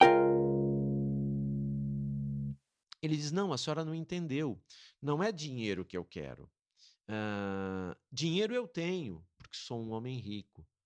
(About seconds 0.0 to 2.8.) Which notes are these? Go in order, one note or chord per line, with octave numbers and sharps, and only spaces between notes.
C#2 F4 A#4 G5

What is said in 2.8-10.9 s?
Ele diz: Não, a senhora não entendeu. Não é dinheiro que eu quero. Uh, dinheiro eu tenho, porque sou um homem rico,